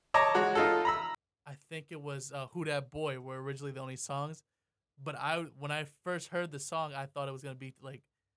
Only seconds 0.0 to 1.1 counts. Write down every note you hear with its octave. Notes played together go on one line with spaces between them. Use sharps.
C#5 D#5 A5 A#5 D6
G#3 F#4 C#5
D#4 F4 A4
A#5 B5 E6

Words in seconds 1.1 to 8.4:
I think it was uh, Who That Boy were originally the only songs. But I when I first heard the song, I thought it was gonna be like